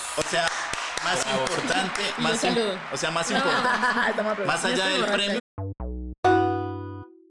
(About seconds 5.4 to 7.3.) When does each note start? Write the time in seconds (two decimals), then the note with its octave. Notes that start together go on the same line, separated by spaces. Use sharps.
5.58 G2
5.80 B1
6.24 G2 B3 E4 F#4 F#5